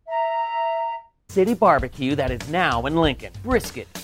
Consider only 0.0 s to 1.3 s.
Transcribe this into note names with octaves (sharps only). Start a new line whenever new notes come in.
E5 A#5